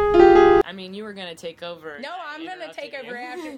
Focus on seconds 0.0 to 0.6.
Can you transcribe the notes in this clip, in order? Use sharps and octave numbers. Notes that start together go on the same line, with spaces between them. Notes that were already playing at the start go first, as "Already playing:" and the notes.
Already playing: G#4
F4
G4
G#4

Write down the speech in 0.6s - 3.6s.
I mean, you were gonna take over. no, I'm going to take over after.